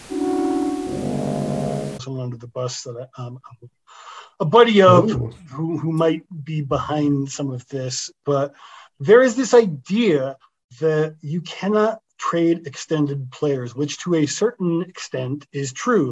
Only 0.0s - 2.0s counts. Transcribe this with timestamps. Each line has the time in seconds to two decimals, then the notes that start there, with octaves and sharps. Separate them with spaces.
0.11 C#4 D4 E4 F#4
0.86 G1 C#2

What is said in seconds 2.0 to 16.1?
someone under the bus that um, a buddy of who, who might be behind some of this, but there is this idea that you cannot trade extended players, which to a certain extent is true.